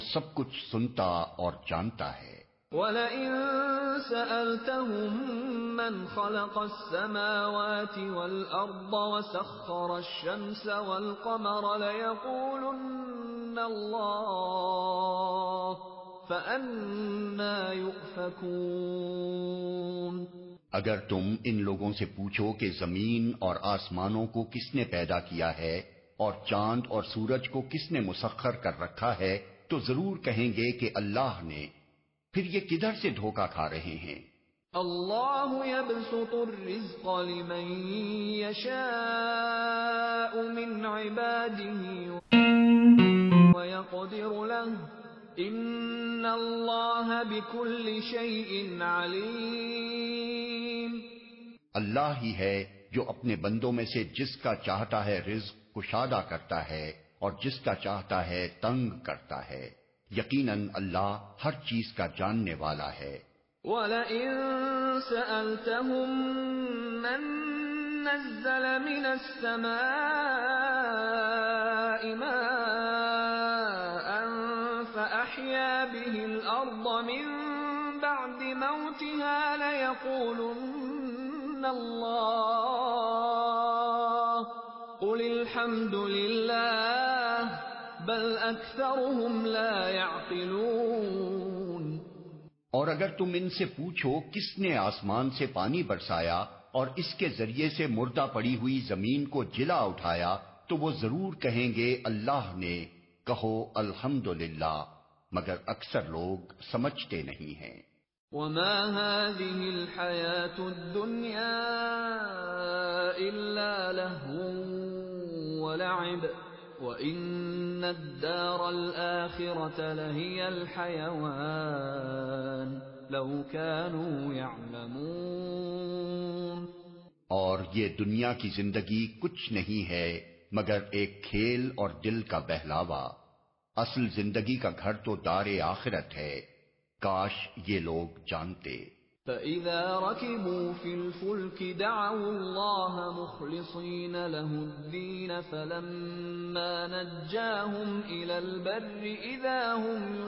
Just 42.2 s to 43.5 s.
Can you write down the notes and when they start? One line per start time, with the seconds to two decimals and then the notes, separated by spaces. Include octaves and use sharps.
42.33 A#3
42.99 F#3
43.31 F3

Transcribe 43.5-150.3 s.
ويقدر له. ان اللہ بكل شيء علیم. اللہ ہی ہے جو اپنے بندوں میں سے جس کا چاہتا ہے رزق کشادہ کرتا ہے اور جس کا چاہتا ہے تنگ کرتا ہے. یقیناً اللہ ہر چیز کا جاننے والا ہے۔ وَلَئِن سَأَلْتَهُم مَّن نَّزَّلَ مِنَ السَّمَاءِ مَاءً فَأَحْيَا بِهِ الْأَرْضَ مِن بَعْدِ مَوْتِهَا لَيَقُولُنَّ اللَّهُ قُلِ الْحَمْدُ لِلَّهِ بَلْ أَكْثَرُهُمْ لَا يَعْقِلُونَ اور اگر تم ان سے پوچھو کس نے آسمان سے پانی برسایا اور اس کے ذریعے سے مردہ پڑی ہوئی زمین کو جلا اٹھایا، تو وہ ضرور کہیں گے، اللہ نے کہو الحمد مگر اکثر لوگ سمجھتے نہیں ہیں۔ وما هذه الحياة الدنيا إلا لهو ولعب۔ وَإِنَّ الدَّارَ الْآخِرَةَ لَهِيَ الْحَيَوَانِ لَوْ كَانُوا يَعْلَمُونَ اور یہ دنیا کی زندگی کچھ نہیں ہے مگر ایک کھیل اور دل کا بہلاوا۔ اصل زندگی کا گھر تو دار آخرت ہے۔ کاش یہ لوگ جانتے۔ فَإِذَا رَكِبُوا فِي الْفُلْكِ دَعَوُا اللَّهَ مُخْلِصِينَ لَهُ الدِّينَ فَلَمَّا نَجَّاهُمْ إِلَى الْبَرِّ إِذَا هُمْ